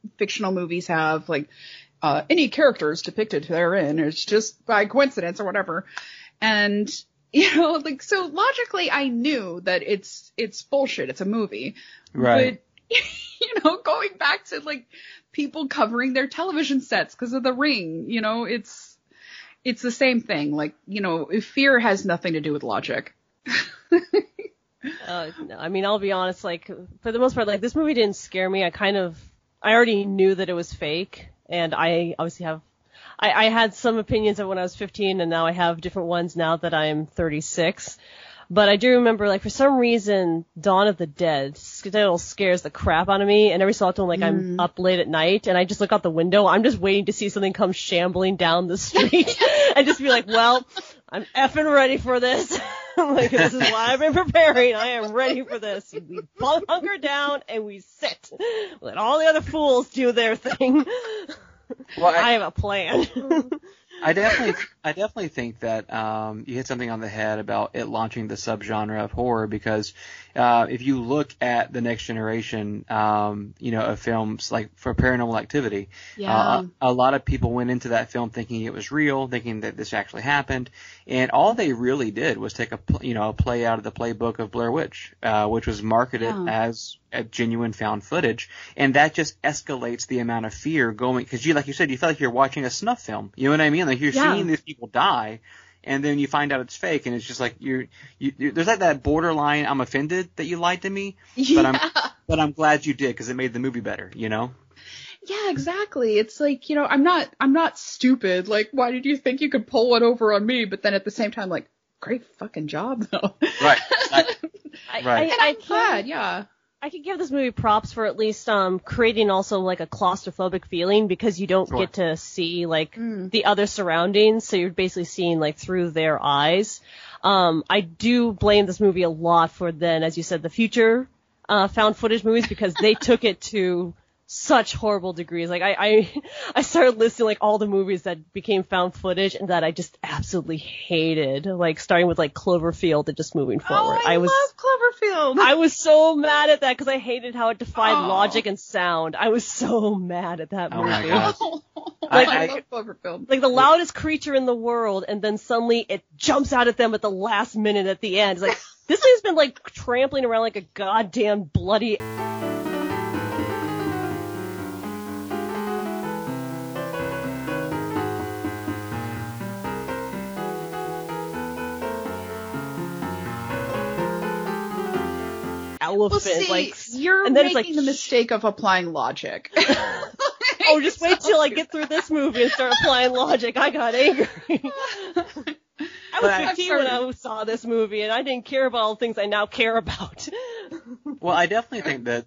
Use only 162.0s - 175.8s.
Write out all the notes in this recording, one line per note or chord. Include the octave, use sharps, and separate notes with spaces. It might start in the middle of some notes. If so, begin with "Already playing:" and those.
Already playing: A2
A3 G4 A4
F#3 D4 E4
F#3 D#4
D4
D#4
A2 G4 A4
G#2 A4 B4
A#4 C5
G#2
G4 A4
D#3
G#4
G4
G#2
F#4
F4 G4
G#2
F#3
G2
G#3
G2
G#3 F4 G4
G4 A4
G#3
F#4 G#4
G#3
E4 F#4
E3 A4 B4
C3
E3
E3 C5 D5
B4 C#5
C2
B4 C#5
C3
D#3 B4 C#5
G#2 G#4 A#4
A4
G#2 F#4 G#4
G#2
G#2
G#2
A#2
A#2
G3
C2 G#4 A#4
C2 A#4 C5
G3
E3 F#4 G#4
E3
F#4 G#4
E3
E3 G#4 A#4
E2 A4 B4
E2 A4 B4
A3 A#4 C5
F#2
A3
C#3
F3
F#2
A#2
C2 B4 C#5
C5
G#3 B4 C#5
F3 A#4 C5
G#3 A4 B4
G#3 G4 A4
F#3 G#4
G4
F#4
F2 F4 G4
A3
F2